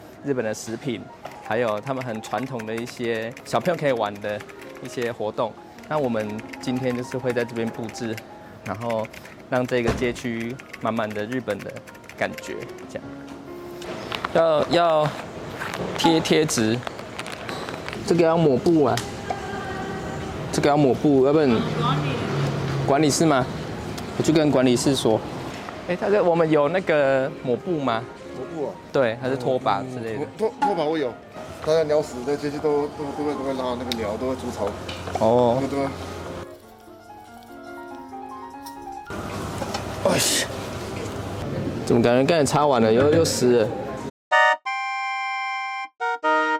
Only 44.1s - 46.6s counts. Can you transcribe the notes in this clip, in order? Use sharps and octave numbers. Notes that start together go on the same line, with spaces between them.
D5 D#5 F#5 A#5
G5 C6
A#4 F#5
D#4 A#4 D#5